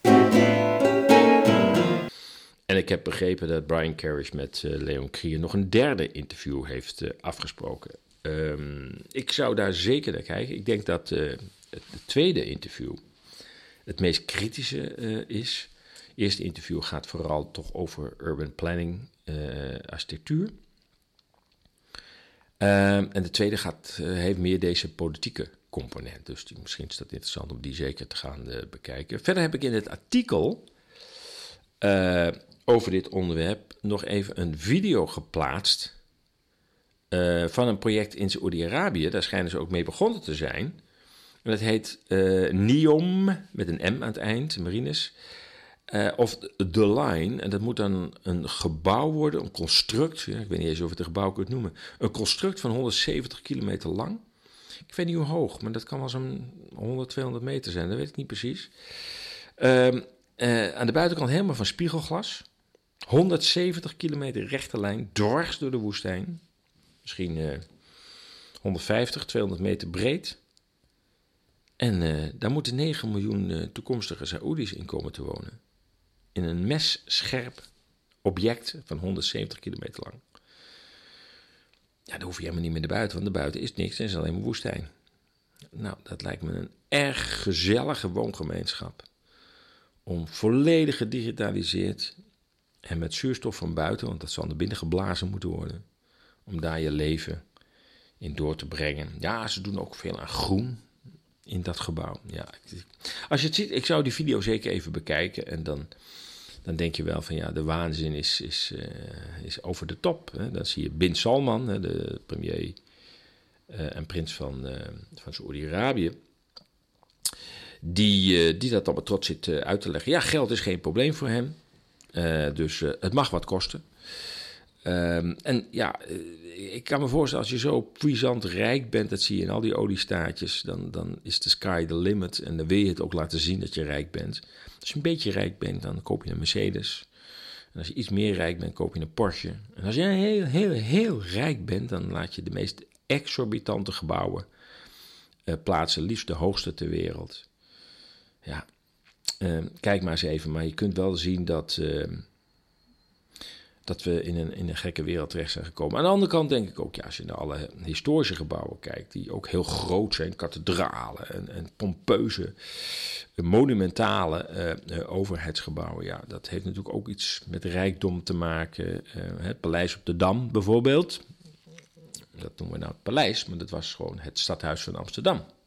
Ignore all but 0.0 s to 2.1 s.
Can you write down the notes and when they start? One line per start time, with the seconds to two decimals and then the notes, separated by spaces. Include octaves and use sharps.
0.05 G#2 A3 C4 D#4 F#4 G4
0.31 A2 B3 D4 E4 F4
0.80 C#4 G4
1.09 A#3 C#4 D#4 A4 A#4 G#5
1.45 G2 C3 A#3 E4
1.74 D#3 F3 A#3 F4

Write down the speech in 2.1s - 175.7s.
En ik heb begrepen dat Brian Carish met eh, Leon Krier nog een derde interview heeft afgesproken. Um, ik zou daar zeker naar kijken. Ik denk dat het, het, tweede interview het meest kritische is. Het eerste interview gaat vooral toch over urban planning, architectuur. Um, en de tweede gaat, uh, heeft meer deze politieke component. Dus die, misschien is dat interessant om die zeker te gaan uh, bekijken. Verder heb ik in het artikel over dit onderwerp nog even een video geplaatst. van een project in Saoedi-Arabië. Daar schijnen ze ook mee begonnen te zijn. En dat heet NIOM, met een M aan het eind, Marines. Uh, of The Line, en dat moet dan een gebouw worden, een construct, ik weet niet eens of het een gebouw kunt noemen, een construct van 170 kilometer lang. Ik weet niet hoe hoog, maar dat kan wel zo'n 100, 200 meter zijn, dat weet ik niet precies. Uh, uh, aan de buitenkant helemaal van spiegelglas. 170 kilometer rechte lijn, dwars door de woestijn. Misschien 150, 200 meter breed. En daar moeten 9 miljoen toekomstige Saoedi's in komen te wonen in een messcherp object van 170 kilometer lang. Ja, dan hoef je helemaal niet meer naar buiten, want de buiten is niks en is alleen maar woestijn. Nou, dat lijkt me een erg gezellige woongemeenschap. Om volledig gedigitaliseerd en met zuurstof van buiten, want dat zal naar binnen geblazen moeten worden, om daar je leven in door te brengen. Ja, ze doen ook veel aan groen in dat gebouw. Ja, als je het ziet, ik zou die video zeker even bekijken en dan, dan denk je wel van ja, de waanzin is, is, uh, is over de top. Hè. Dan zie je Bin Salman, hè, de premier uh, en prins van, uh, van Saoedi-Arabië. Die, die dat allemaal trots zit uit te leggen. Ja, geld is geen probleem voor hem. dus het mag wat kosten. Um, en ja, eh, ik kan me voorstellen, als je zo puissant rijk bent, dat zie je in al die oliestaatjes, dan, dan is de sky the limit. En dan wil je het ook laten zien dat je rijk bent. Als je een beetje rijk bent, dan koop je een Mercedes. En als je iets meer rijk bent, koop je een Porsche. En als je heel, heel, heel rijk bent, dan laat je de meest exorbitante gebouwen uh, plaatsen, liefst de hoogste ter wereld. Ja, uh, kijk maar eens even. Maar je kunt wel zien dat. Uh, dat we in een, in een gekke wereld terecht zijn gekomen. Aan de andere kant denk ik ook, ja, als je naar alle historische gebouwen kijkt, die ook heel groot zijn, kathedralen en, en pompeuze, monumentale uh, overheidsgebouwen, ja, dat heeft natuurlijk ook iets met rijkdom te maken. Het paleis op de Dam bijvoorbeeld, dat noemen we nou het paleis, maar dat was gewoon het stadhuis van Amsterdam.